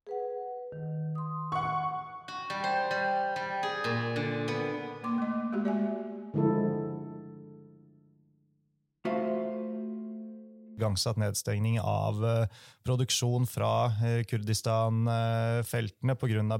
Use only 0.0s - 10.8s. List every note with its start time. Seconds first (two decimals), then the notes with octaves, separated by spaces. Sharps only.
0.07 G#4 B4 F#5
0.72 D#3
1.15 C6 D#6
1.52 F#5 C#6
2.28 F#4
2.50 G3
2.64 C5
2.91 G3
3.36 G3
3.63 G#4
3.84 A#2
4.16 D3
4.48 B3
5.04 A#3 C6 D6
5.18 A3 D#5
5.53 G#3 A3 F#4 G4
5.65 D5 E5 G#5
6.34 D3 F3 G#3 E4 A4
9.05 A3 F4 F#4 C5 E5 F5